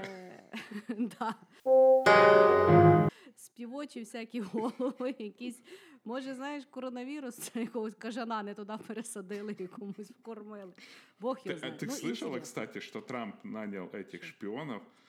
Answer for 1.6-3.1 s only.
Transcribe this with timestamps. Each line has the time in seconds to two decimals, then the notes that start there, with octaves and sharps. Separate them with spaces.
1.66 C4
2.06 F#3 G#3 G4 B4 D#5
2.48 F#2
2.67 G#2 D#3 E3 F4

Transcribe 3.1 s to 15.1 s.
співочі всякі голови, якісь. Може, знаєш, коронавірус це якогось кажана не туди пересадили і комусь вкормили. Бог Ты, його а знає. ты Ну, слышала, інтересно. кстати, что Трамп нанял этих шпионов,